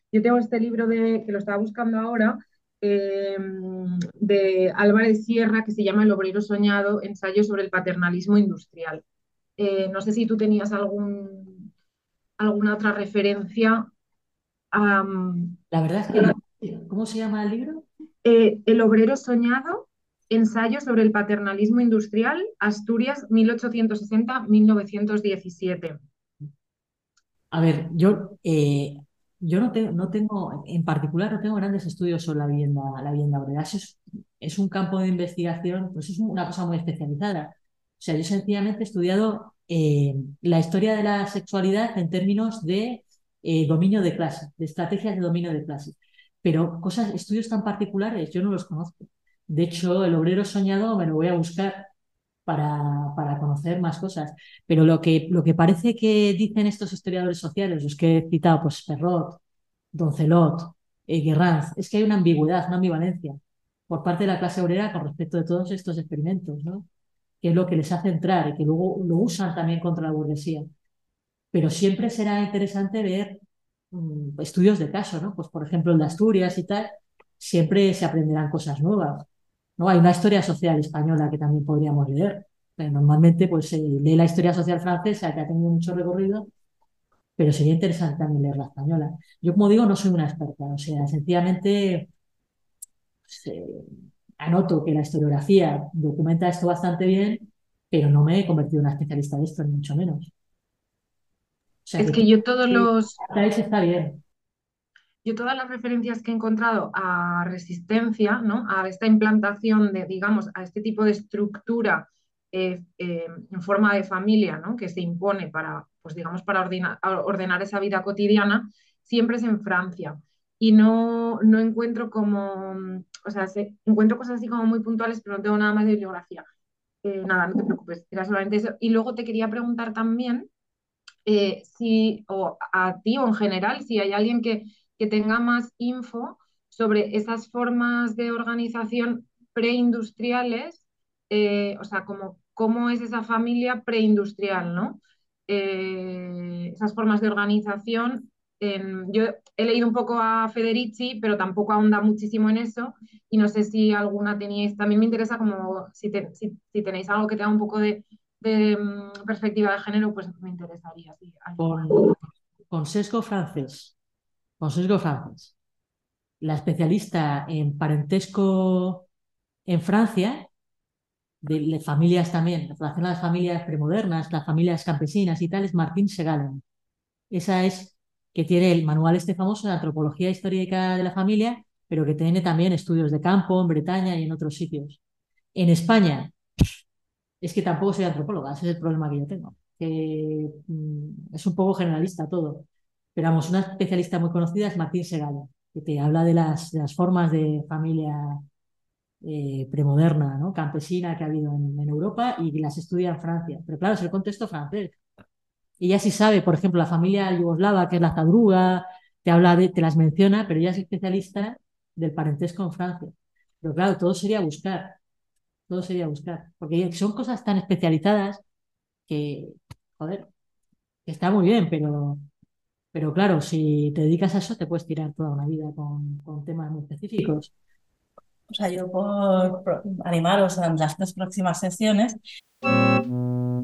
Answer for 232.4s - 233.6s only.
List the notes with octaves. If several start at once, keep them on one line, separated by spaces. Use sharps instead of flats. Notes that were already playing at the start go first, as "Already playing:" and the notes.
A#2 G3 C4 G4 C#5 E6
B2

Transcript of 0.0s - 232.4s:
Yo tengo este libro de, que lo estaba buscando ahora, em, de Álvarez Sierra, que se llama El obrero soñado, ensayo sobre el paternalismo industrial. Eh, no sé si tú tenías algún, alguna otra referencia la verdad es que, ¿cómo se llama el libro? Eh, el obrero soñado, ensayo sobre el paternalismo industrial, Asturias, 1860-1917. A ver, yo, eh, yo no, no, tengo, en particular, no tengo grandes estudios sobre la vivienda, la vivienda obrera. Es, es, un campo de investigación, pues es una cosa muy especializada. O sea, yo sencillamente he estudiado eh, la historia de la sexualidad en términos de eh, dominio de clase, de estrategias de dominio de clase. Pero cosas, estudios tan particulares, yo no los conozco. De hecho, el obrero soñado me lo voy a buscar para, para conocer más cosas. Pero lo que, lo que parece que dicen estos historiadores sociales, los que he citado, pues Perrot, Doncelot, eh, Guerranz, es que hay una ambigüedad, una ambivalencia por parte de la clase obrera con respecto de todos estos experimentos, ¿no? que es lo que les hace entrar y que luego lo usan también contra la burguesía pero siempre será interesante ver mm, estudios de caso, ¿no? Pues por ejemplo, en Asturias y tal, siempre se aprenderán cosas nuevas. ¿no? Hay una historia social española que también podríamos leer. normalmente pues se lee la historia social francesa que ha tenido mucho recorrido, pero sería interesante también leer la española. Yo, como digo, no soy una experta, o sea, sencillamente pues, eh, anoto que la historiografía documenta esto bastante bien, pero no me he convertido en una especialista de esto, ni mucho menos. Es que, yo todos los... Está bien. Yo todas las referencias que he encontrado a resistencia, ¿no? a esta implantación de, digamos, a este tipo de estructura eh, eh, en forma de familia ¿no? que se impone para, pues digamos, para ordenar, esa vida cotidiana, siempre es en Francia. Y no, no encuentro como, o sea, encuentro cosas así como muy puntuales, pero no tengo nada más de bibliografía. Eh, nada, no te preocupes, era solamente eso. Y luego te quería preguntar también si, o a ti o en general, si hay alguien que que tenga más info sobre esas formas de organización preindustriales, eh, o sea, como, cómo es esa familia preindustrial, ¿no? Eh, esas formas de organización. yo he leído un poco a Federici, pero tampoco ahonda muchísimo en eso y no sé si alguna teníais. También me interesa como si, tenéis algo que tenga un poco de, mm, perspectiva de género, pues me interesaría. con sesgo francés. Consejo francés. La especialista en parentesco en Francia, de, familias también, relación a las familias premodernas, las familias campesinas y tal, es Martín Segalen. Esa es que tiene el manual este famoso de antropología histórica de la familia, pero que tiene también estudios de campo en Bretaña y en otros sitios. En España, es que tampoco soy antropóloga, ese es el problema que yo tengo, que mm, es un poco generalista todo. Pero vamos, una especialista muy conocida es Martín Segalo, que te habla de las, formas de familia eh, premoderna, ¿no? campesina que ha habido en, Europa y las estudia en Francia. Pero claro, es el contexto francés. Y ya sí sabe, por ejemplo, la familia yugoslava, que es la Zadruga, te habla de, te las menciona, pero ella es especialista del parentesco en Francia. Pero claro, todo sería buscar. Todo sería buscar. Porque son cosas tan especializadas que, joder, está muy bien, pero pero claro, si te dedicas a eso, te puedes tirar toda una vida con, con temas muy específicos. O sea, yo por animaros a las tres próximas sesiones,